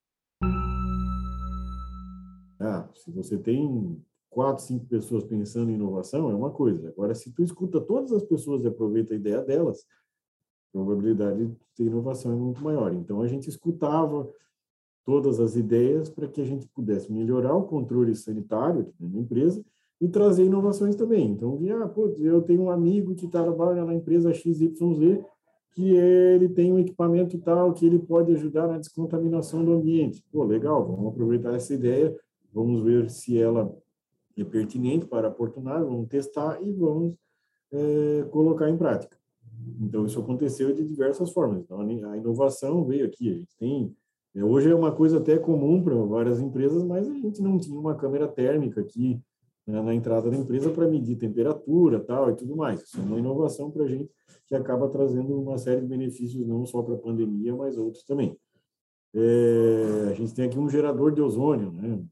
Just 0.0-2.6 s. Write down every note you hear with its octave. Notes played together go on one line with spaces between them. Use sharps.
B1 F#3 E6